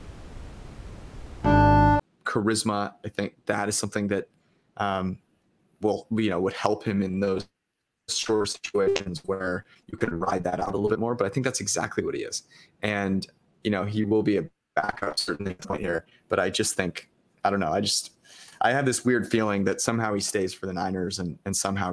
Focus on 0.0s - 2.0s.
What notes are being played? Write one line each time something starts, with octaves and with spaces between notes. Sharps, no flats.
G#1 D4